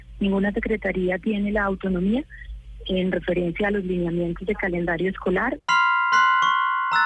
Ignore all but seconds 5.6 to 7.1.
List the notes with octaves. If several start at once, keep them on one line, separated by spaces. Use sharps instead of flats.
B5 C6 F6 B6 C7 F7
C6 F#6 B6 C7 F#7
C#6
A#5 E6 F#6 A6